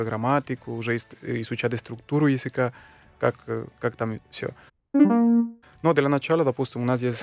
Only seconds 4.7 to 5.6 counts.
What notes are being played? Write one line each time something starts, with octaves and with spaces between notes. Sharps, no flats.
C#4
D4
G3
A#3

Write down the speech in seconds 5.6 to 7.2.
Но для начала, допустим, у нас есть...